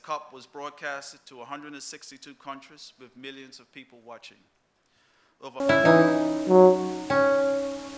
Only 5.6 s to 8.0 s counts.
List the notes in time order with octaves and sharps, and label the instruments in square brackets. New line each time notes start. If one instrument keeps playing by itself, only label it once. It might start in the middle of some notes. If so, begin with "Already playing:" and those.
Already playing: [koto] C#4
E4
[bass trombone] E3 [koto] D#4
[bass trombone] F#3
[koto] C#4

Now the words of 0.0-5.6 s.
Cup was broadcasted to 162 countries with millions of people watching. Over